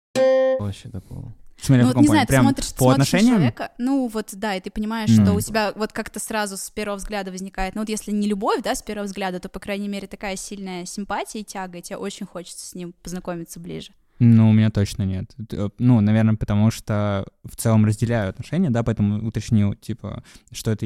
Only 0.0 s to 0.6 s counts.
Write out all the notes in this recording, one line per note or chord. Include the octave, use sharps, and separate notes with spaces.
C4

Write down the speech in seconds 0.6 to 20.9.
вообще такого. Смотря ну в вот не знаю, ты Прям смотришь, ты по смотришь отношениям? человека, ну вот да, и ты понимаешь, Мгм. что у тебя вот как-то сразу с первого взгляда возникает, ну вот если не любовь, да, с первого взгляда, то, по крайней мере, такая сильная симпатия и тяга, и тебе очень хочется с ним познакомиться ближе. Ну, у меня точно нет. Т- Ну, наверное, потому что в целом разделяю отношения, да, поэтому уточнил, типа, что это